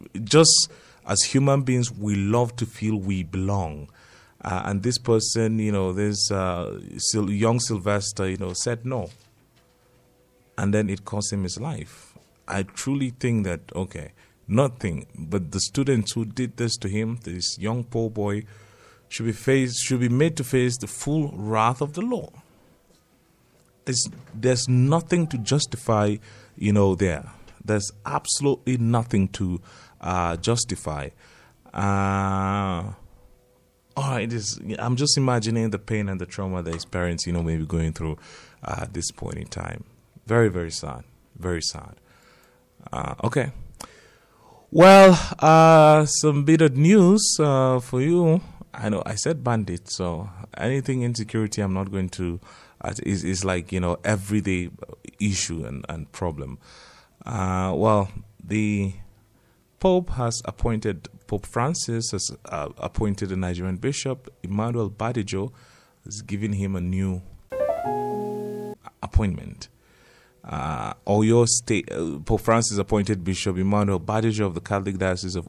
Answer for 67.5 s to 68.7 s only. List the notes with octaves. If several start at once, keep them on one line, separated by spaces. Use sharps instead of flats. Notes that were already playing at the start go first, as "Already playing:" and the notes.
C5
D5
E5
F5
B2 G#4 G#5
G#3